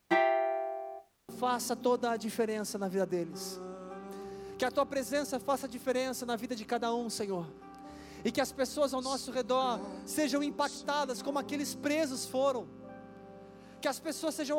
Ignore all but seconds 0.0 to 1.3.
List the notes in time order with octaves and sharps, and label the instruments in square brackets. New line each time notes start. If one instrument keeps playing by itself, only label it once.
[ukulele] F4 G4 E5 A#5